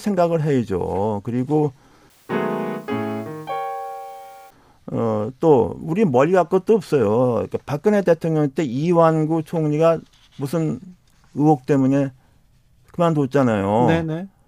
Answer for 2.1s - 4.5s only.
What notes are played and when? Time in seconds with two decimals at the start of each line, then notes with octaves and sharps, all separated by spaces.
2.29 D#3 F#3 G#3 A3 B3 G#4
2.88 A2 A3 C#4 G#4
3.26 D#3
3.47 A#4 C#5 G5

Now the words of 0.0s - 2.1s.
생각을 해야죠. 그리고